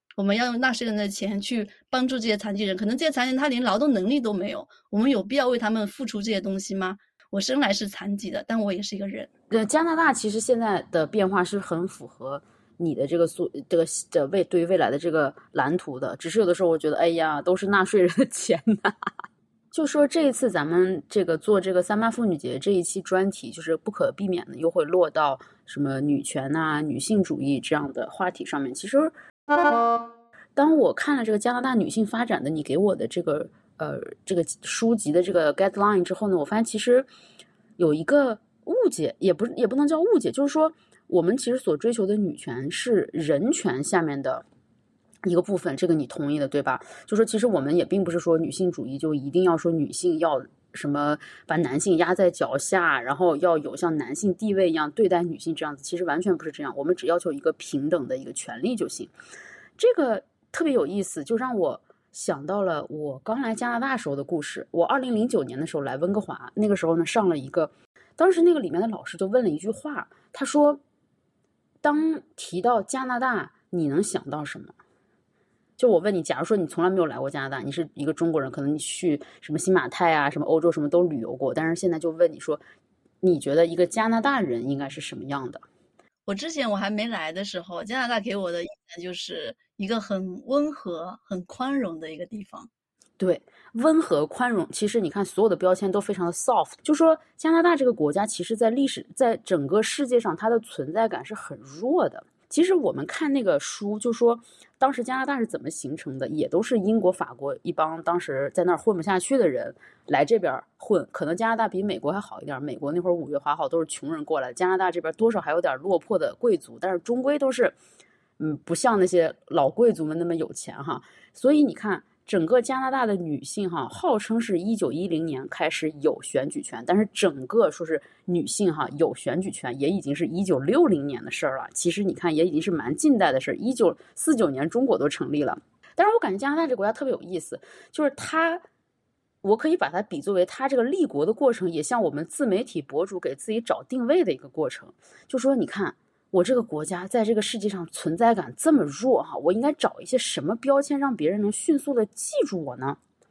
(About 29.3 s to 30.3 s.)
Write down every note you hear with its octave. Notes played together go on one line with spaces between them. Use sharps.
D4
F4
D4
A#3